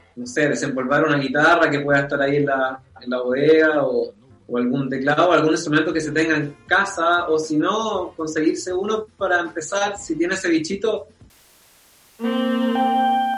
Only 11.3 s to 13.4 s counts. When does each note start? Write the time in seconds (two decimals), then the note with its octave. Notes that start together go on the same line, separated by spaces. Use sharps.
12.19 A#3 C4
12.75 G5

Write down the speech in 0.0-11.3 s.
no sé, desempolvar una guitarra que pueda estar ahí en la, en la bodega o, o algún teclado algún instrumento que se tenga en casa o si no, conseguirse uno para empezar, si tiene ese bichito,